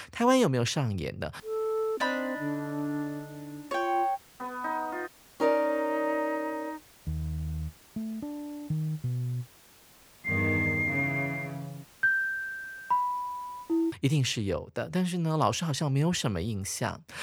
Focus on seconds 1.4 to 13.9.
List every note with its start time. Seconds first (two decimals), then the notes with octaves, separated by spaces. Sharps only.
1.43 A4
2.00 C4 D4 D#4 B5
2.39 D3
3.71 F4 C#5 G5
4.40 B3
4.64 D#4
4.92 F4
5.40 C#4 D#4 A#4 D5
7.07 D#2
7.96 A3
8.22 D4
8.70 D#3
9.04 B2
10.25 E2 G2 D#3 C7
10.87 C#3 E3
12.03 G6
12.91 B5
13.70 E4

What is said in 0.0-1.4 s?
台湾有没有上演的？